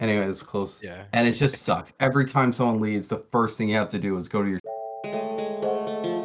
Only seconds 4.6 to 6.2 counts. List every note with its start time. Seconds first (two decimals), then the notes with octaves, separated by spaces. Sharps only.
4.64 A4 C#5 E5 G5
5.04 G#3
5.13 A3 A4 C#5 E5 G5
5.38 G#3
5.62 A3 G#4 C5 D#5 F#5
5.87 A3
6.04 F3